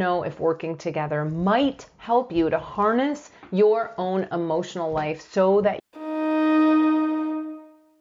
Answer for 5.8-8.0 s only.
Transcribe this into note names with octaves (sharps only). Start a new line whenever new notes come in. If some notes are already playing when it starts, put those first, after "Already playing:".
D#4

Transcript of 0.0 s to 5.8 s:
know if working together might help you to harness your own emotional life so that